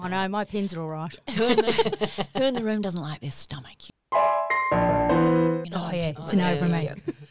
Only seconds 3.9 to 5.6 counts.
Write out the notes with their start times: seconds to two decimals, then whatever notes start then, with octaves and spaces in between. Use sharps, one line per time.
4.12 D5 E5 G#5 B5 C6
4.50 C6 A#6 C7
4.72 A#1
4.89 A#1
5.09 E3 B3 C5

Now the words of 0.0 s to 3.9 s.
I go know my pins are all right. who in, the, who in the room doesn't like their stomach?